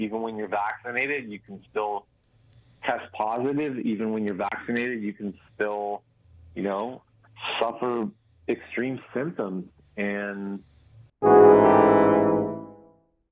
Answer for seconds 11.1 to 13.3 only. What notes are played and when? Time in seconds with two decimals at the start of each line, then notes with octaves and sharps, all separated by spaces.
11.23 A1 G#2 E3 F#4 G#4
11.62 G4 A4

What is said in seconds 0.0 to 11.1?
even when you're vaccinated, you can still test positive, even when you're vaccinated, you can still, you know, suffer extreme symptoms and,